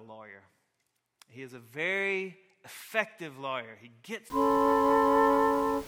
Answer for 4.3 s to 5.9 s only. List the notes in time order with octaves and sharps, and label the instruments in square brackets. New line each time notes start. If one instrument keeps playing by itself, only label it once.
[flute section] C#4 A4 B5 C6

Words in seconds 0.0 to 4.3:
lawyer. He is a very effective lawyer, he gets